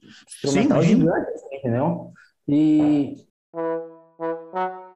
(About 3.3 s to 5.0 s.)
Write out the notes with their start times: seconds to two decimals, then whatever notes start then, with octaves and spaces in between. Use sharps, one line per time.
3.55 E3
4.20 E3
4.54 F#3